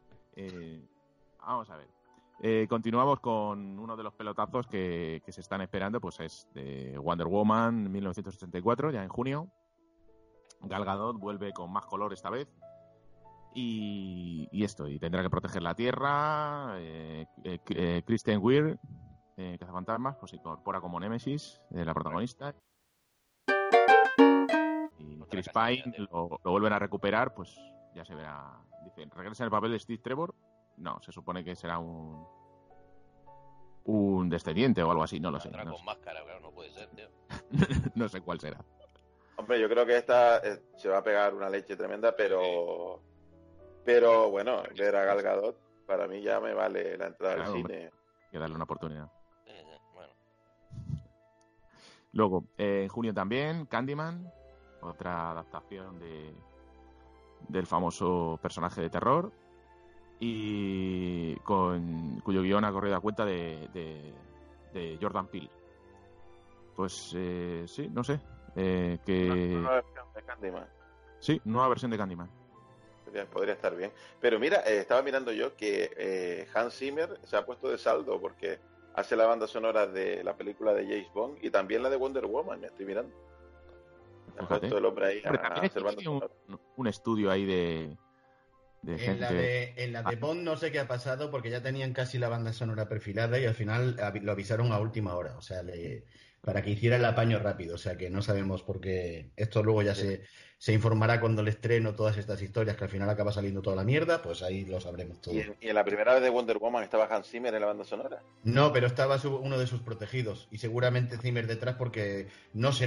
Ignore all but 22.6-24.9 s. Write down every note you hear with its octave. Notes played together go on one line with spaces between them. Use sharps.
G4 D5
F#4 A#4 D5 F5
A4 A#4 C5 G5
C5
C#4 F#4 A#4 D5
D#4 D#5 E5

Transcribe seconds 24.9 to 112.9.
Y Chris Pine lo, lo vuelven a recuperar, pues ya se verá. Dicen, ¿regresa en el papel de Steve Trevor? No, se supone que será un. Un descendiente o algo así, no lo sé. No, con máscara, claro, no puede ser, tío. no sé cuál será. Hombre, yo creo que esta eh, se va a pegar una leche tremenda, pero. Pero bueno, ver a Gal Gadot, para mí ya me vale la entrada Claro, al hombre. cine. Hay que darle una oportunidad. Bueno. Luego, eh, en junio también, Candyman, otra adaptación de del famoso personaje de terror y con cuyo guion ha corrido a cuenta de, de, de Jordan Peele. Pues eh, sí, no sé. Eh, que Una nueva versión de Candyman. sí, nueva versión de Candyman. Podría, podría estar bien. Pero mira, eh, estaba mirando yo que eh, Hans Zimmer se ha puesto de saldo porque hace la banda sonora de la película de James Bond y también la de Wonder Woman, me estoy mirando. Puesto el hombre ahí a, un, estudio ahí de, de En gente. la de, en la de Bond no sé qué ha pasado porque ya tenían casi la banda sonora perfilada y al final lo avisaron a última hora, o sea, le- para que hiciera el apaño rápido, o sea que no sabemos por qué. Esto luego ya se, se informará cuando le estreno todas estas historias que al final acaba saliendo toda la mierda, pues ahí lo sabremos todo. Y en, y en la primera vez de Wonder Woman estaba Hans Zimmer en la banda sonora. No, pero estaba su- uno de sus protegidos y seguramente Zimmer detrás porque no se